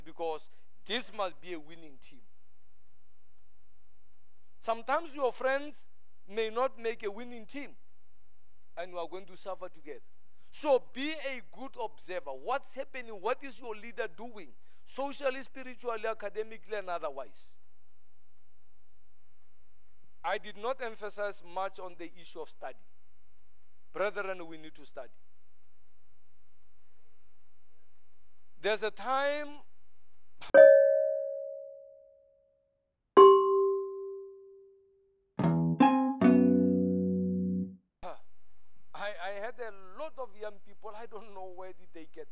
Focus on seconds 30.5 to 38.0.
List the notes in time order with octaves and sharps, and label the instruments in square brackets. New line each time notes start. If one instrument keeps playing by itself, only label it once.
[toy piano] C#5 D#5
G4 C6
[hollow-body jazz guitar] B1 E2
C4 G#5
F#2 B3